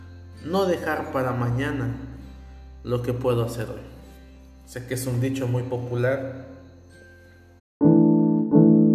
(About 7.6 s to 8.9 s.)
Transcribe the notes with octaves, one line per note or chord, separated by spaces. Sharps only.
E3 A3 D4
E3 A3 D4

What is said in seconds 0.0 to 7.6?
no dejar para mañana lo que puedo hacer hoy. Sé que es un dicho muy popular,